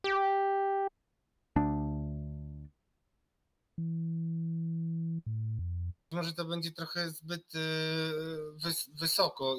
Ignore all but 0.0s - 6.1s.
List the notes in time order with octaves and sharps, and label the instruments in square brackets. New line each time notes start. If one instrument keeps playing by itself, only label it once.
[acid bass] G4
[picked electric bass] D2 D4
[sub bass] E3
A2
F2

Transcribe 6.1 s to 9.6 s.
może to będzie trochę zbyt wysoko